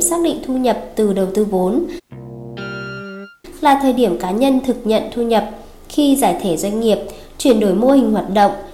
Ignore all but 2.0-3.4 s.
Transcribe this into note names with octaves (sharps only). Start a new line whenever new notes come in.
C2 A#2
G3 F6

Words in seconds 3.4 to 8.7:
là thời điểm cá nhân thực nhận thu nhập khi giải thể doanh nghiệp, chuyển đổi mô hình hoạt động,